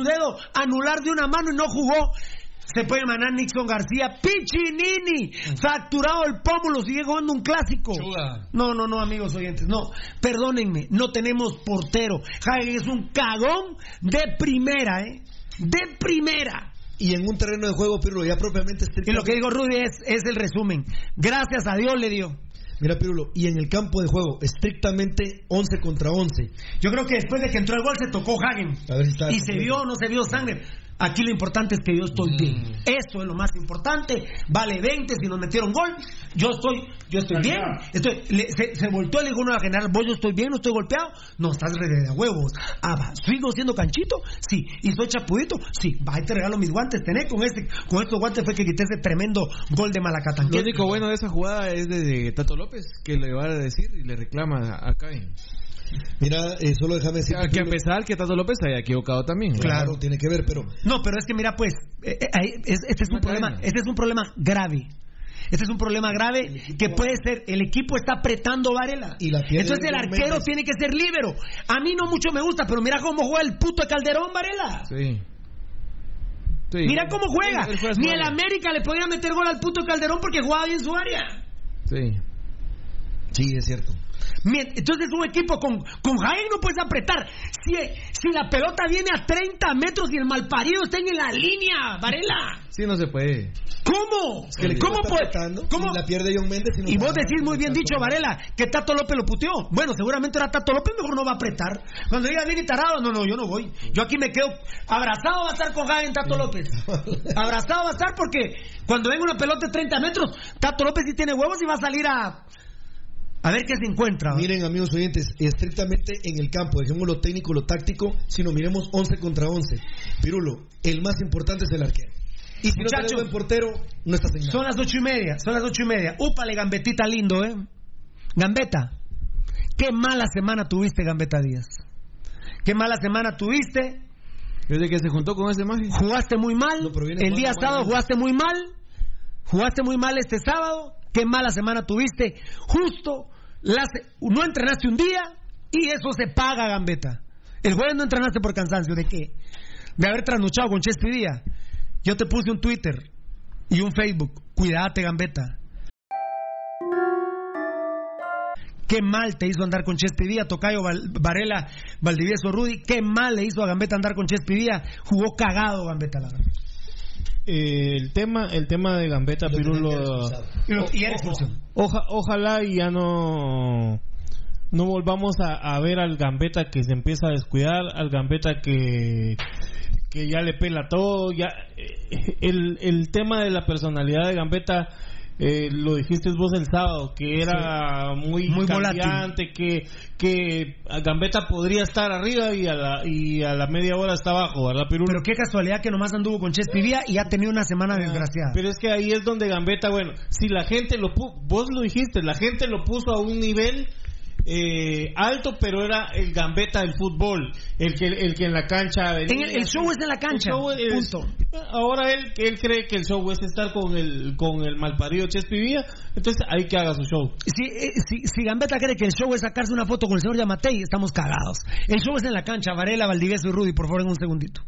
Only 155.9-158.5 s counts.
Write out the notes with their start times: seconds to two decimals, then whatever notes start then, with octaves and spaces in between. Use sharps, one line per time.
156.11 E5 G5
156.81 F4
156.92 F#4 F#5 F6 G#6 A6
157.54 D#4 E5 G#5 D6 A6
158.19 D5 F5 C6 F6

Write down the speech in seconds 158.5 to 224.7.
Qué mal te hizo andar con Chespi Díaz, Tocayo Val- Varela, Valdivieso Rudy. Qué mal le hizo a Gambeta andar con Chespi Díaz. Jugó cagado Gambeta, la verdad. Eh, el tema el tema de Gambetta Pirulo Y lo- y era expulsión. oja- ojalá y ya no no volvamos a, a ver al Gambetta que se empieza a descuidar al Gambetta que que ya le pela todo ya eh, el, el tema de la personalidad de Gambetta eh, lo dijiste vos el sábado, que era muy, Muy cambiante, que, que Gambetta podría estar arriba y a, la, y a la media hora está abajo, ¿verdad, Pirulo? Pero qué casualidad que nomás anduvo con Chespi Vía y ha tenido una semana desgraciada. Pero es que ahí es donde Gambetta, bueno, si la gente lo puso, vos lo dijiste, la gente lo puso a un nivel eh, alto, pero era el Gambetta del fútbol, el que el que en la cancha venía- En el, el show es en la cancha. Es- punto. Ahora él él cree que el show es estar con el con el malparido Chespi Villa, entonces hay que haga su show. Si, eh, si, si Gambetta cree que el show es sacarse una foto con el señor Yamatei, estamos cagados. El show es en la cancha. Varela, Valdivieso y Rudy, por favor, en un segundito.